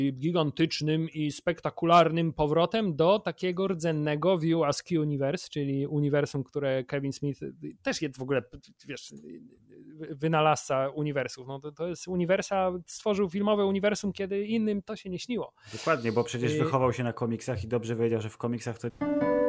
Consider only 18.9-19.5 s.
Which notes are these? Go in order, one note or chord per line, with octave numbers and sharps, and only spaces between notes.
D4
B3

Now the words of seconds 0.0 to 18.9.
gigantycznym i spektakularnym powrotem do takiego rdzennego View Askew Universe, czyli uniwersum, które Kevin Smith też jest w ogóle, wiesz, wynalazca uniwersów. No to, to jest uniwersa, stworzył filmowe uniwersum, kiedy innym to się nie śniło. Dokładnie, bo przecież y- wychował się na komiksach i dobrze wiedział, że w komiksach to